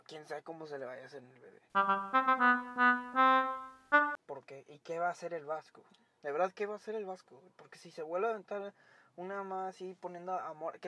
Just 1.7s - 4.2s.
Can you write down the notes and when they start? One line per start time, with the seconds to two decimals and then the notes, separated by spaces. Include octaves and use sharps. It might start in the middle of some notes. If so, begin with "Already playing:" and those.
1.75 G3
1.88 G3
2.14 C4
2.27 C4
2.40 B3
2.78 B3
3.16 C4
3.93 D4